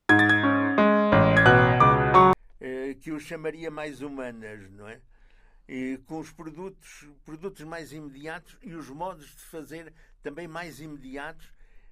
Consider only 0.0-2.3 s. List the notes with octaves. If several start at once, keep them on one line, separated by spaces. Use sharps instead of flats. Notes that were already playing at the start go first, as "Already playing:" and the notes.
G#2 G#6
A6
G#6
C#4
G#3
A1
G#6
B2 F#6
C#2 D6
F#3 C#6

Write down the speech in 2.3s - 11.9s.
uh, que eu chamaria mais humanas, não é? E com os produtos, produtos mais imediatos e os modos de fazer também mais imediatos